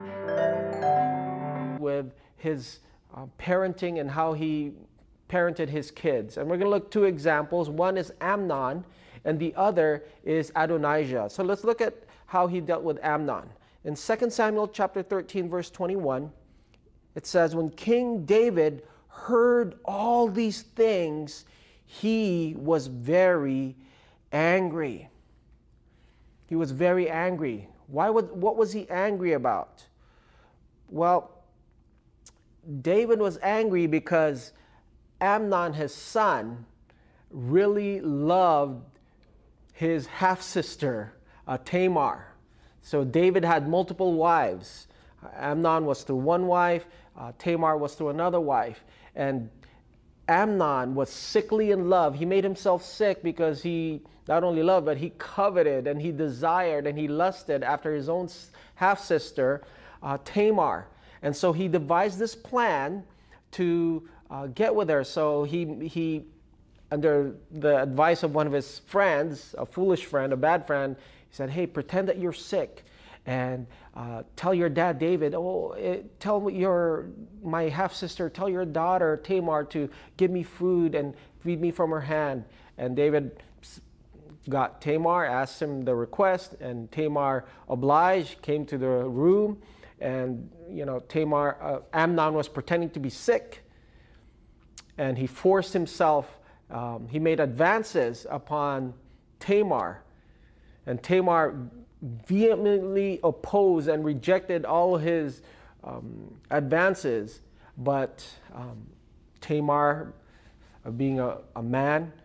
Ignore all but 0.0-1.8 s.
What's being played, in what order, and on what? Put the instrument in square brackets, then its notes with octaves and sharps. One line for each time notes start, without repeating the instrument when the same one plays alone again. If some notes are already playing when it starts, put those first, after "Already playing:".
Already playing: [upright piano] G2
G3
[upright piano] E3 [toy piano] D5
[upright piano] G2 [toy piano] C5 E5
[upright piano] G2
G3
[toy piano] G5
[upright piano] D3 [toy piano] D5 F#5
[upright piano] C4
F#3
F#4
D3
C4